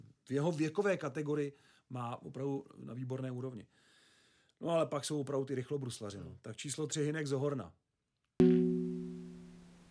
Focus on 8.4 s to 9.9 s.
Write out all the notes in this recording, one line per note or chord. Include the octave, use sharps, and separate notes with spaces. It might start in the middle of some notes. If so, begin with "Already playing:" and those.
Already playing: F3 B3 F#4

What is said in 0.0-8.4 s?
v jeho věkové kategorii má opravdu na výborné úrovni. No ale pak jsou opravdu ty rychlobruslaři. No. Tak číslo tři Hinek Zohorna.